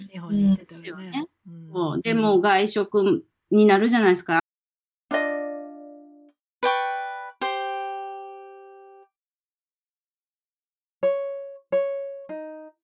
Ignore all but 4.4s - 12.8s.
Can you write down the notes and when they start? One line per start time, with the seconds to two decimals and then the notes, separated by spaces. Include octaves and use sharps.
5.11 D4 F4 D5 D#5
6.63 B4 D5 G5 C#6
7.41 G4 C5
11.03 C#5
11.72 C#5
12.29 D#4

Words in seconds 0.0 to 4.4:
日本に行ってたらね。うん、でも外食になるじゃないですか。